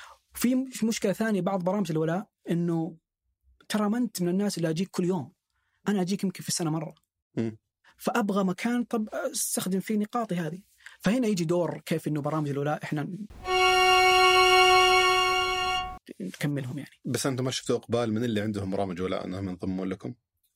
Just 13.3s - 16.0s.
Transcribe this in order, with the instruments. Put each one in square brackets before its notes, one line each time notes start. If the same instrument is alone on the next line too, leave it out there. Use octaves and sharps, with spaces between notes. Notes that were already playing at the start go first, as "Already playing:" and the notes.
[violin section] F#4 C#6 F6